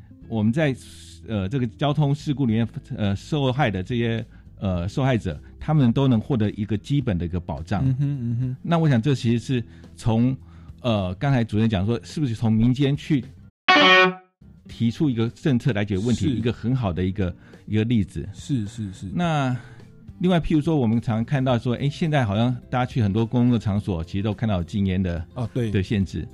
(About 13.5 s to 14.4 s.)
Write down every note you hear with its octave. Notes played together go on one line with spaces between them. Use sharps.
F#4
D4
F#3